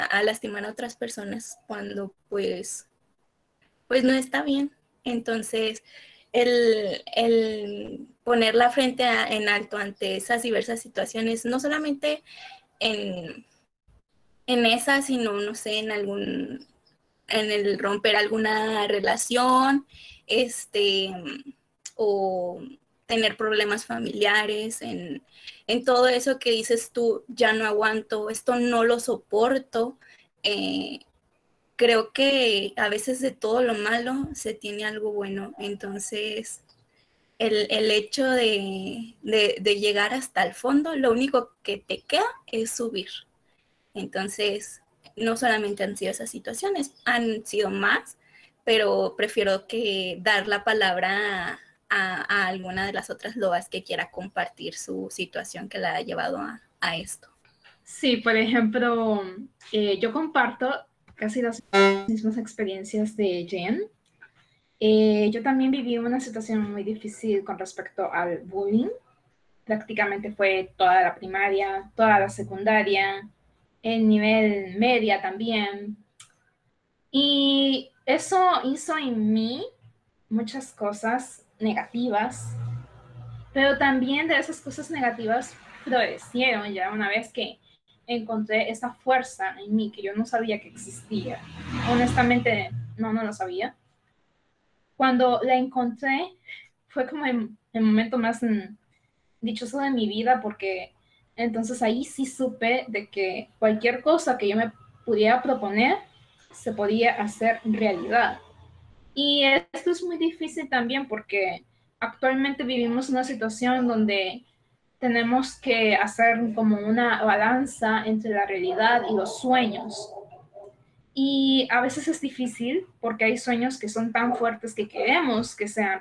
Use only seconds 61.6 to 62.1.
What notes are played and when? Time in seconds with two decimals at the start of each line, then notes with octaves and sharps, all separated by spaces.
61.73 G3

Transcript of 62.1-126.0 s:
mismas experiencias de Jen. Eh, yo también viví una situación muy difícil con respecto al bullying. Prácticamente fue toda la primaria, toda la secundaria, el nivel media también. Y eso hizo en mí muchas cosas negativas, pero también de esas cosas negativas florecieron ya una vez que encontré esa fuerza en mí que yo no sabía que existía. Honestamente, no, no lo sabía. Cuando la encontré, fue como el, momento más mm, dichoso de mi vida porque entonces ahí sí supe de que cualquier cosa que yo me pudiera proponer se podía hacer realidad. Y esto es muy difícil también porque actualmente vivimos una situación donde tenemos que hacer como una balanza entre la realidad y los sueños. Y a veces es difícil porque hay sueños que son tan fuertes que queremos que sean